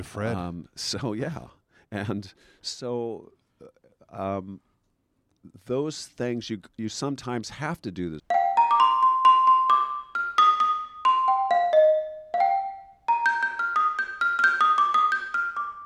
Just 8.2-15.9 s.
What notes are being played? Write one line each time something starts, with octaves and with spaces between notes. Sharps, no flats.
F5
G5
A#5
D6
C6
C6
C6
C6
D6
F6
D#6
D#6
C6
G5
F5
D#5
F5
G5
A#5
G6
G6
F6
D#6
G6
F6
F6
G6
D#6
D6
D#6
G6
F6
D6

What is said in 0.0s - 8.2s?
to Fred. Um, so yeah, and so um, those things you you sometimes have to do the